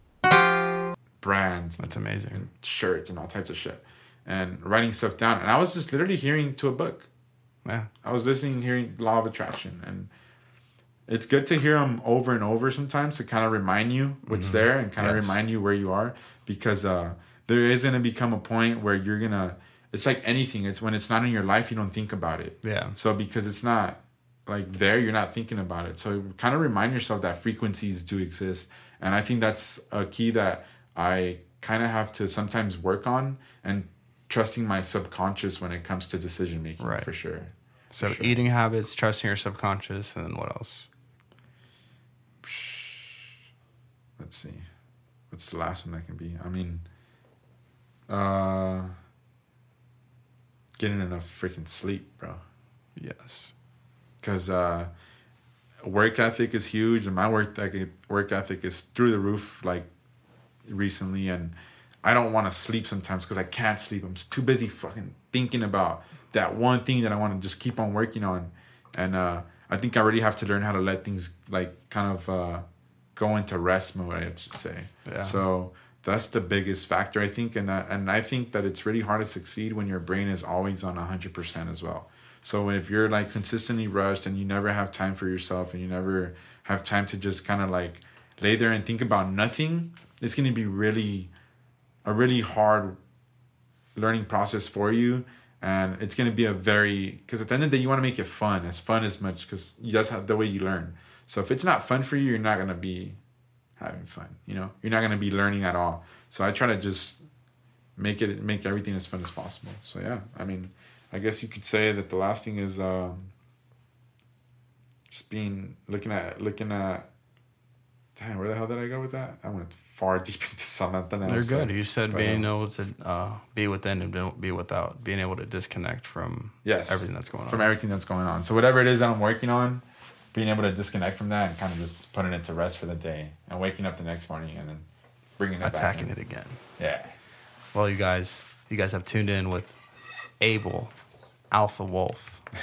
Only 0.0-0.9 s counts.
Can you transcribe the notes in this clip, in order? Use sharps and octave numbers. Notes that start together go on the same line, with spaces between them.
F#4
F3 F4 G4